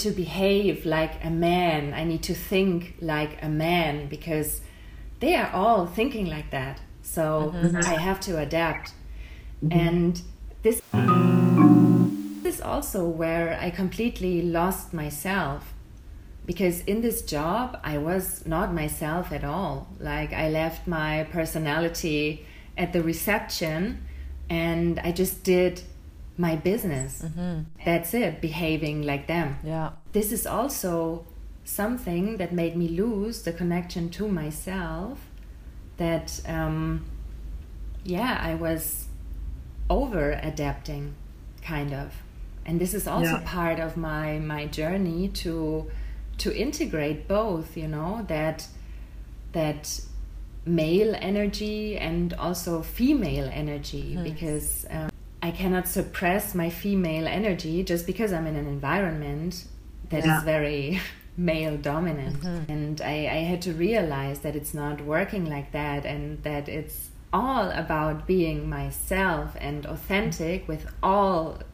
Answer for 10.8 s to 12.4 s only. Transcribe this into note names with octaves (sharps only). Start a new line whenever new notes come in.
G#2 B2 G3
B2 F3 F#3 D#6
G#3 D4 D#4